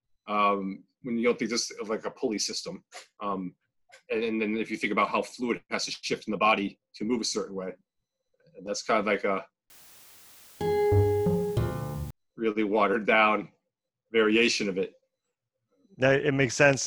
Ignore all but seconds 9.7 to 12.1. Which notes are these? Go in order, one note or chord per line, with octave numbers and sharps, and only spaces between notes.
G#4
G2
F3
D2 A#2